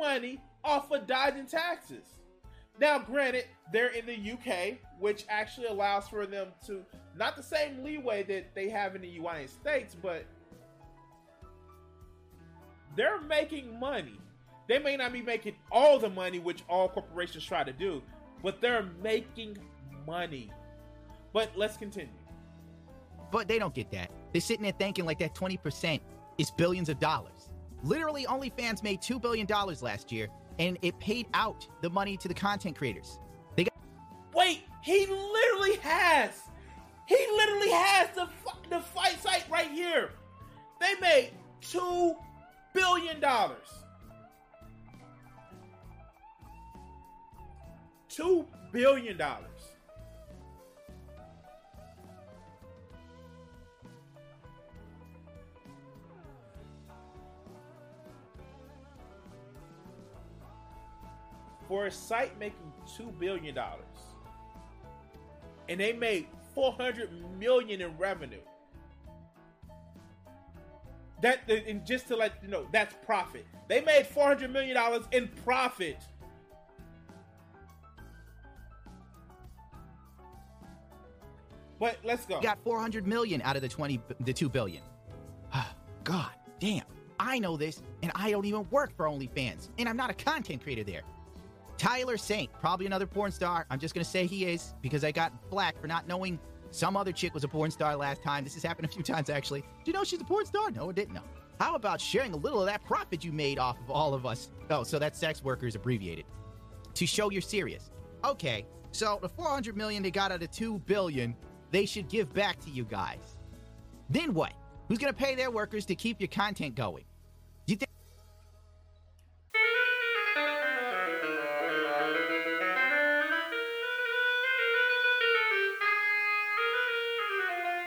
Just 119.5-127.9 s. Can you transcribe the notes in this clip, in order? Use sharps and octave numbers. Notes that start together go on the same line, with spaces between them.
A4
A#4
B4
B4
A#4
G#4
G#4
D4
D4
C4
B3
F#3
E3
D#3
D3
E3
D#3
D3
D#3
E3
E3
E3
F#3
C4
D4
D#4
E4
A#4
B4
B4
A#4
B4
C5
A#4
B4
B4
B4
A#4
A4
G4
G#4
A#4
B4
A#4
G#4
G4
F#4
F4
F4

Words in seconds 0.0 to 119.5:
money off of dodging taxes. Now, granted, they're in the UK, which actually allows for them to not the same leeway that they have in the United States, but they're making money. They may not be making all the money, which all corporations try to do, but they're making money. But let's continue. But they don't get that. They're sitting there thinking like that 20% is billions of dollars. Literally, OnlyFans made $2 billion last year, and it paid out the money to the content creators. They got. Wait, he literally has. He literally has the the fight site right here. They made two billion dollars. Two billion for a site making two billion dollars, and they made four hundred million in revenue. That and just to let you know, that's profit. They made four hundred million dollars in profit. But let's go. Got 400 million out of the 20 the 2 billion. Ah, God damn. I know this and I don't even work for OnlyFans and I'm not a content creator there. Tyler Saint, probably another porn star. I'm just going to say he is because I got black for not knowing some other chick was a porn star last time. This has happened a few times actually. Do you know she's a porn star? No, I didn't know. How about sharing a little of that profit you made off of all of us? Oh, so that's sex workers abbreviated. To show you're serious. Okay, so the 400 million they got out of 2 billion, they should give back to you guys. Then what? Who's going to pay their workers to keep your content going?